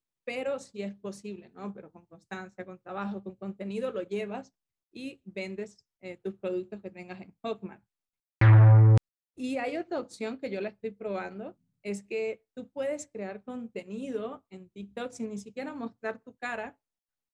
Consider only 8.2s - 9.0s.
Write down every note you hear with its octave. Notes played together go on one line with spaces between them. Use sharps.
A2